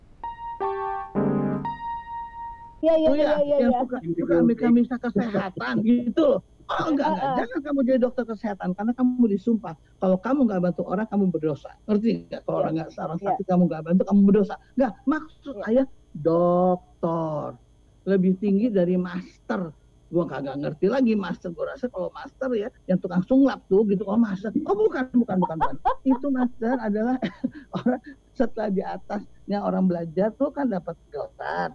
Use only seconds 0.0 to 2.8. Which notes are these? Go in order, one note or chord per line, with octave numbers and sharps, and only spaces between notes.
A#5
G4 G5 A5 C#6
D3 G3 G#3 A#3 C4
A#5